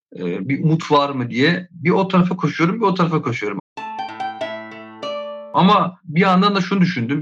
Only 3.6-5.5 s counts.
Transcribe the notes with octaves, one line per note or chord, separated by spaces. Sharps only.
A3 A5
G5
A2
G5
A2 E5
A3
A3 D5